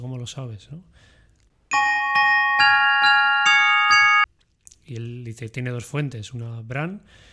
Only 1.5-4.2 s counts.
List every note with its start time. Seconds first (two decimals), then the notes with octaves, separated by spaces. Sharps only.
1.71 G#5 C#6 A#6 D#7
2.15 G#5 C#6 A#6 D#7
2.59 G#5 F6 G#6 F7
3.02 G#5 F6 G#6 F7
3.46 D#6 G#6 C#7 F7
3.90 D#6 G#6 C#7 F7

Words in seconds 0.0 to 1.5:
¿Cómo lo sabes? ¿no?